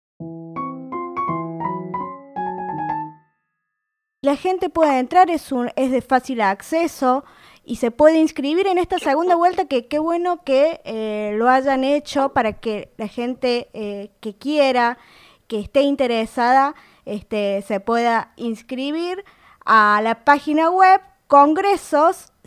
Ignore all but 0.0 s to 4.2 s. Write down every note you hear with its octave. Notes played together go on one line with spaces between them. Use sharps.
E3
C4 C#6
F4 C6
C#6
E3 C6
A#5
F#3 B5
B5
C#4 C6
F#3 G#5
A5
G#5
D#3 A5
G#5
A5